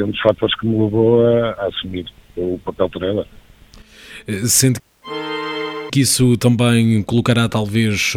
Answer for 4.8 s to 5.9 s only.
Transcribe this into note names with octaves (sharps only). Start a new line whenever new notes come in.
D#3 A4 C6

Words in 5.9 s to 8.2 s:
que isso também colocará talvez